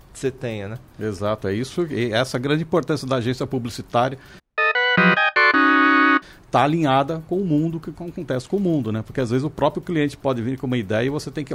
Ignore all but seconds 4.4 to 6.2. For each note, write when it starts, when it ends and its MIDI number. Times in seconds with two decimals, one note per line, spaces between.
4.58 4.71 69
4.58 4.71 75
4.75 4.96 71
4.75 4.96 78
4.97 5.14 53
4.97 5.14 54
4.97 5.14 67
4.97 5.14 71
4.97 5.14 75
5.17 5.29 75
5.17 5.29 79
5.17 5.29 80
5.36 5.51 66
5.36 5.51 69
5.36 5.51 74
5.36 5.51 84
5.36 5.51 85
5.54 6.17 61
5.54 6.17 63
5.54 6.17 66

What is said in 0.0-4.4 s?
você tenha, né? Exato, é isso. E essa grande importância da agência publicitária